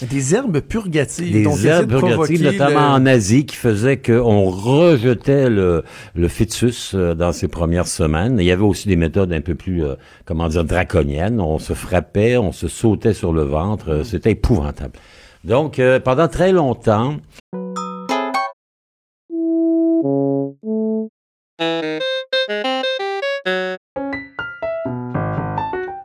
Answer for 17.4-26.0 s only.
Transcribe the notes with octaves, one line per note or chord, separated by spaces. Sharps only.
F#3 B4
A#5 D#6 E6
C4 G#4 A4 C#5 E5 B5
G5 C#6
E4
C#3
A3
E3
D#3
C5
C5
G#3
C4
C5
G4
C#5
F#3
C#4
B6
F6
E5
B2
G#1
G#1
A5
F#4
G5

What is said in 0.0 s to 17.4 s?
Des herbes purgatives. Des herbes de purgatives, notamment le- en Asie, qui faisaient qu'on rejetait le, le fœtus euh, dans ses premières semaines. Il y avait aussi des méthodes un peu plus, euh, comment dire, draconiennes. On se frappait, on se sautait sur le ventre. euh, C'était épouvantable. Donc, pendant très longtemps,